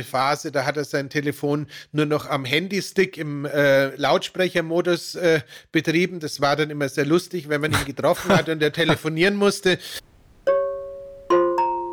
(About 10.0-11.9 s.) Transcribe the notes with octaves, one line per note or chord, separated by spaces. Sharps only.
G4 C#5
F4 G#4 C5 C6
A#5